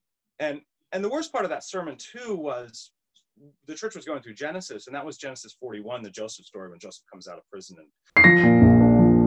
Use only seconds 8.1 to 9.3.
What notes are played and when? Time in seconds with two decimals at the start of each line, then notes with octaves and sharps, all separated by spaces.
8.17 C7
8.24 F3 A#6
8.43 A#2
8.61 A#1
8.80 D4
8.99 F3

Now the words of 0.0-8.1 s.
and and the worst part of that sermon too was the church was going through genesis and that was genesis 41 the joseph story when joseph comes out of prison and